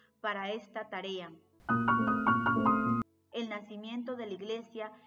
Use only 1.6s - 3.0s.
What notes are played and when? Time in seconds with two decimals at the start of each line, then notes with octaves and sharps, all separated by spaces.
1.69 A#2 D#6 F#6
1.88 C#6 F6
1.98 A3 C4
2.07 D#6 F#6
2.27 A#2 C#6 F6
2.46 C#6 F6
2.56 A3 C4
2.65 C6 D#6
2.85 A#2